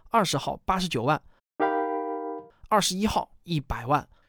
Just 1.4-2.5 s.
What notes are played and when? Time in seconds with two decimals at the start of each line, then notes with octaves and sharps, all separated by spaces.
1.60 D#4 G4 A#4 F5 G5 B5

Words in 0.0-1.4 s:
二十号八十九万，